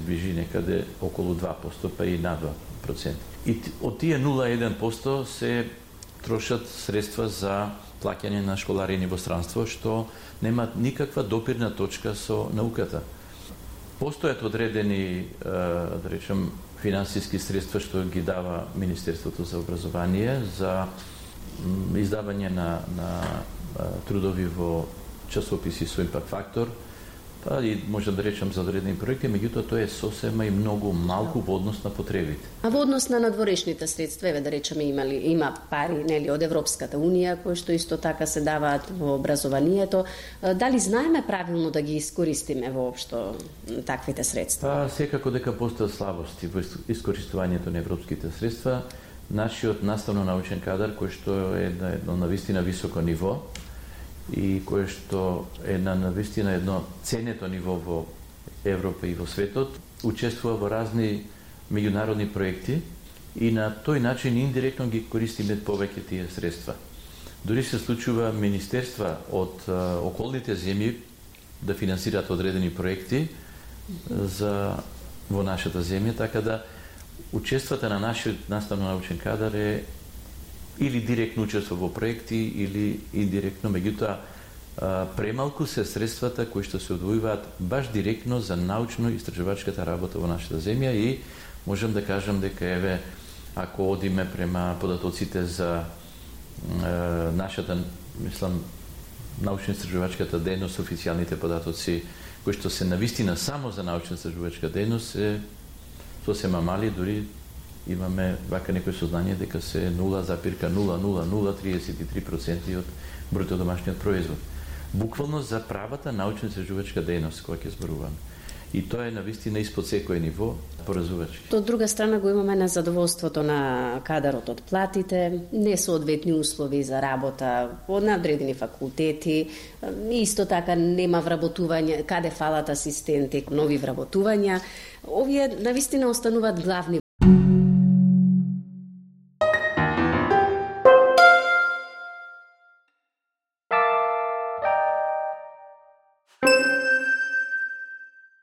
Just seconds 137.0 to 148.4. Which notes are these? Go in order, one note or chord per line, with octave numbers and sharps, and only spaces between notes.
C#3 F#3
D#5
A#6
D#2
E2
A#1
G4
C5
F5
A#4 E5 F5 A5 D6 E6
D5 D#5 G5 A#5
C4 C#4 G6 E7